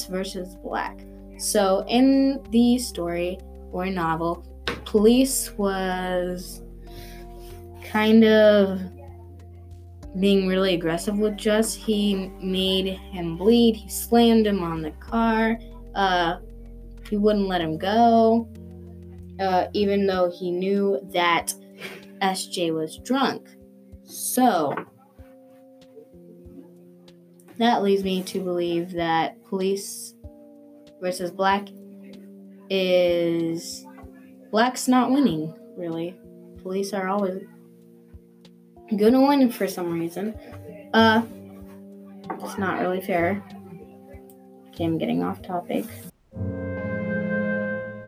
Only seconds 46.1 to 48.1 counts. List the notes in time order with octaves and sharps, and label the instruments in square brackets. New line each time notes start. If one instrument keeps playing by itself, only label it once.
[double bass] F#2 A2 [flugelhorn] C5
[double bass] A2 F3 [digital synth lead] G#3